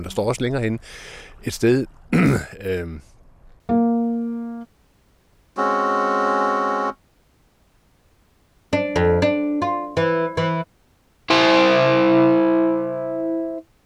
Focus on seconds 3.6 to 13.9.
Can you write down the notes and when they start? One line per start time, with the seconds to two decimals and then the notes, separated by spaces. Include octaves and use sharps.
3.69 A#3
5.57 G#3 C4 C#4 F#4
8.73 D4
8.96 F2
9.22 D4
9.62 F4
9.97 E3
10.37 E3
11.30 E4 C5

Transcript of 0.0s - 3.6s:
Men der står også længere hen et sted, øh,